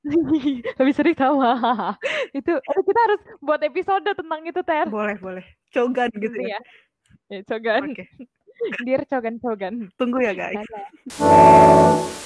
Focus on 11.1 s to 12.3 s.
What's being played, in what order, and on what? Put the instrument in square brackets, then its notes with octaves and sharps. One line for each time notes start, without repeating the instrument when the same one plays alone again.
[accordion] F#2 E3 A3 D4